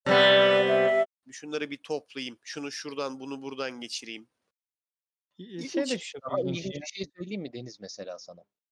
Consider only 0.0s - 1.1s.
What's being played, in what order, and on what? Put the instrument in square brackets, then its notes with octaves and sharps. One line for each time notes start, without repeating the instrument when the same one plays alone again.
[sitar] C3 G3 B3 [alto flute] D5
[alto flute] E5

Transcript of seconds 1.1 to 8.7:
Bir Şunları bir toplayayım. Şunu şuradan bunu buradan geçireyim. Şey de şu bir şey söyleyeyim mi Deniz mesela sana?